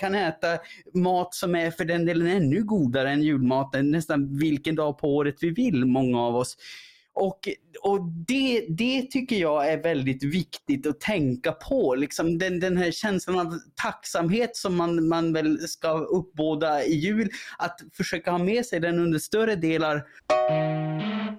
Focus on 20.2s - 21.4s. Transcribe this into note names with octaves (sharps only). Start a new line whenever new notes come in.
F#4 D#5
D#3
G#3 A3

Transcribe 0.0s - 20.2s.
kan äta mat som är för den delen ännu godare än julmaten nästan vilken dag på året vi vill, många av oss. Och, och det, det tycker jag är väldigt viktigt att tänka på. Liksom den, den här känslan av tacksamhet som man, man väl ska uppbåda i jul. Att försöka ha med sig den under större delar